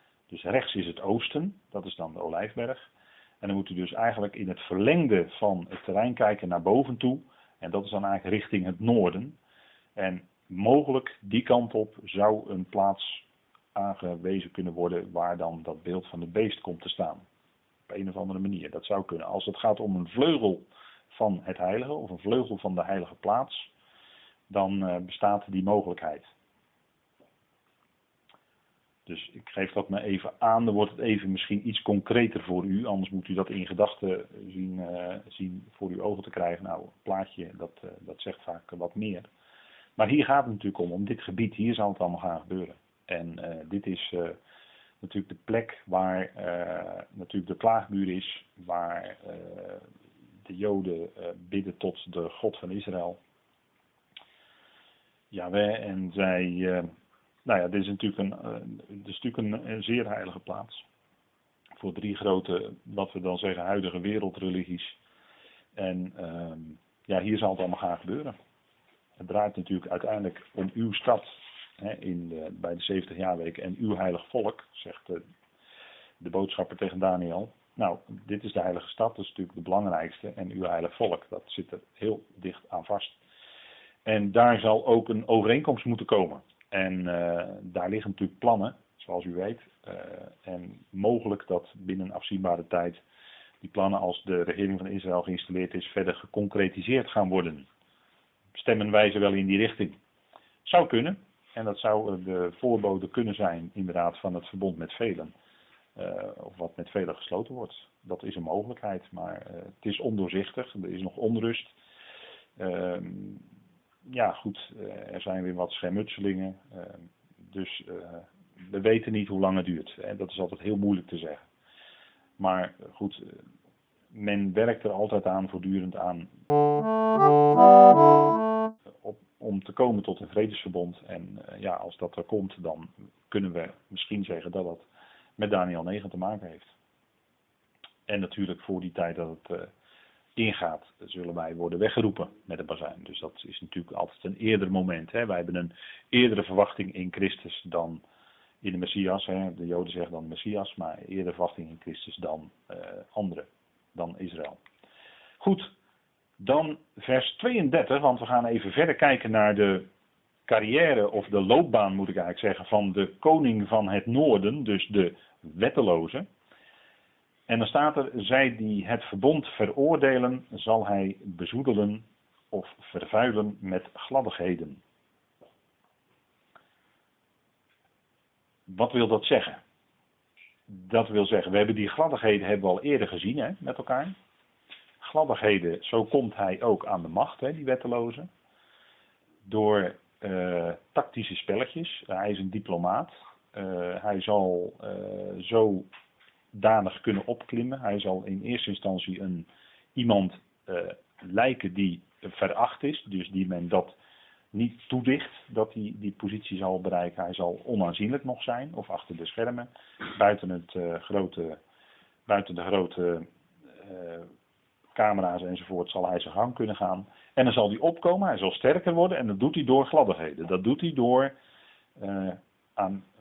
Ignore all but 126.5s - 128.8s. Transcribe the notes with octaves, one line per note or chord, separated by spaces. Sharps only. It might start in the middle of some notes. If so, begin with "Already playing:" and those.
Already playing: D3
A3
D3 G4
G3 B3 E4
D3 E4
A3